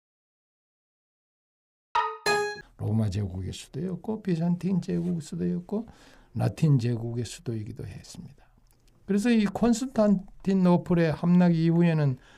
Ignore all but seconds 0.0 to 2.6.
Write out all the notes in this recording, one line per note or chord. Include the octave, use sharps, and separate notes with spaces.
A4 A#5 D#6
G#4 G#5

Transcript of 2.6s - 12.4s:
로마 제국의 수도였고 비잔틴 제국 수도였고 라틴 제국의 수도이기도 했습니다. 그래서 이 콘스탄티노플의 함락 이후에는